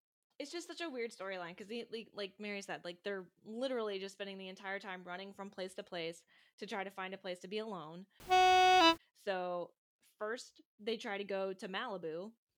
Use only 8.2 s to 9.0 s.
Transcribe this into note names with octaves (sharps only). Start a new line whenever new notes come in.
F#4
E4